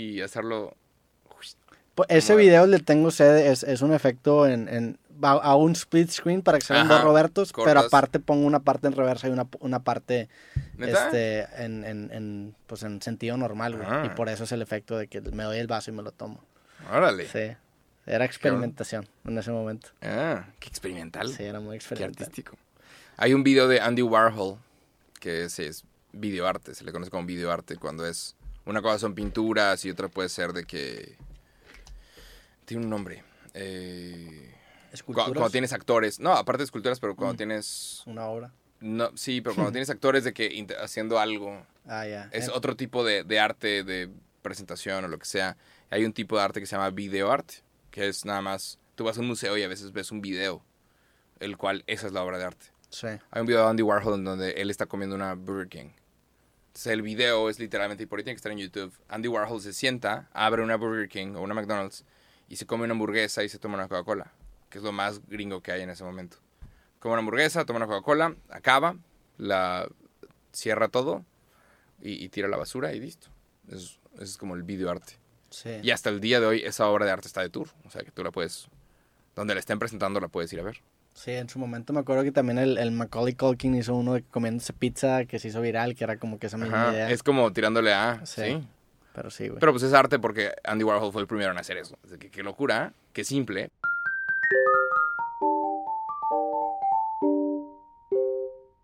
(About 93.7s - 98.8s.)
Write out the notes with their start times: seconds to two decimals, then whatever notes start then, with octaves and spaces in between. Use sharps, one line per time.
93.84 F6
94.06 G6
94.29 G6
94.43 A#6
94.51 G4 C5 A6
94.66 D#6
94.74 F6
94.91 D#6
94.96 F6
95.19 A#5
95.41 D#4 G4 D5 A5
95.63 G5
95.87 A5
96.09 D6
96.22 A5
96.31 D#4 A#4 D5 G5
96.53 A5
96.62 G5
96.82 G5
96.92 A5
97.22 D4 G4 D5 A#5
98.12 G4 C5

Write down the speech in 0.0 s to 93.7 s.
y hacerlo... Pues ese video le tengo sed, es, es un efecto en, en a, a un split screen para que se vean dos Robertos, pero aparte pongo una parte en reversa y una, una parte este en, en, en, pues en sentido normal, güey. Y por eso es el efecto de que me doy el vaso y me lo tomo. Órale. Sí. Era experimentación en ese momento. Ah, qué experimental. Sí, era muy Qué experimental. artístico. Hay un video de Andy Warhol que es, es videoarte, se le conoce como videoarte cuando es una cosa son pinturas y otra puede ser de que tiene un nombre. Eh, cu- Esculturas, cuando, tienes actores, no, aparte de esculturas, pero cuando tienes una obra. no, sí, pero cuando tienes actores de que haciendo algo Ah, ya. es Eh, otro tipo de, de arte, de presentación o lo que sea. Hay un tipo de arte que se llama videoarte, que es nada más, tú vas a un museo y a veces ves un video, el cual esa es la obra de arte. sí. Hay un video de Andy Warhol en donde él está comiendo una Burger King. Entonces el video es literalmente, y por ahí tiene que estar en YouTube, Andy Warhol se sienta, abre una Burger King o una McDonald's y se come una hamburguesa y se toma una Coca-Cola, que es lo más gringo que hay en ese momento. Come una hamburguesa, toma una Coca-Cola, acaba, la cierra todo y, y tira la basura y listo. Es- es como el video arte. Sí. Y hasta el día de hoy esa obra de arte está de tour. O sea que tú la puedes, donde la estén presentando la puedes ir a ver. Sí, en su momento me acuerdo que también el, el Macaulay Culkin hizo uno de comiéndose pizza que se hizo viral, que era como que esa misma Ajá, idea. Es como tirándole a... Sí. sí. Pero sí, güey. Pero pues es arte porque Andy Warhol fue el primero en hacer eso. Así que qué locura, qué simple,